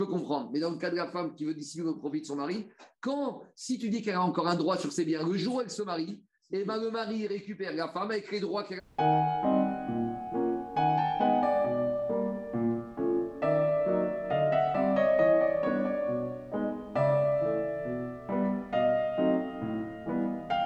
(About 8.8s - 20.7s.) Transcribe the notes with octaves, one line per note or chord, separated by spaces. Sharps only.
D#3 F#5 G#5
G3 C4 D#4
A#2
F3 A#3 C#4
D#3 F#5 G#5
G5 A5
G#3 B3 D#4 F#5 G#5
D5
B2 D5
G3 A#3
A#2
F3 A3 C#4
D#3 D5 E5
F#3 A#3 D#4
D3 D#5 F5
E5 F#5
G3 C4 D5 E5
C#5 D#5
E3 C#5 D#5
D5
G3 B3 D4 C#5
D5
B2
G#3 B3 D#4
C#3 D5 E5
E3 A3
B2
G3 B3
B2 D#5 F5
F#3 A3 C4 D#4
A2
E3 G3 B3
F5 G5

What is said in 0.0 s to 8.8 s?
peux comprendre. Mais dans le cas de la femme qui veut dissimuler le profit de son mari, quand, si tu dis qu'elle a encore un droit sur ses biens, le jour où elle se marie, et eh ben, le mari récupère la femme avec les droits qu'elle